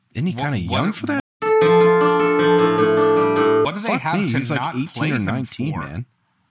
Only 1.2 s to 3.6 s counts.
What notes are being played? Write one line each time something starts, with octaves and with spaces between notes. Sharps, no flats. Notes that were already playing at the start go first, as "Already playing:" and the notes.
A4
F3
F4
D4
A4
F3
A2
A2
D4
G3
A2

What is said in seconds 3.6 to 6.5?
What do they Fuck have me. to He's like 18 play or him 19, for? man.